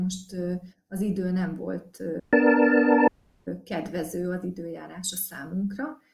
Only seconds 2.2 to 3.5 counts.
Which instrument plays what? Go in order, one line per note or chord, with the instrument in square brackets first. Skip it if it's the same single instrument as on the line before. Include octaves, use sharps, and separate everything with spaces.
[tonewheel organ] B3 D4 A#4 A5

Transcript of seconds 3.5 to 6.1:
kedvező az időjárás a számunkra,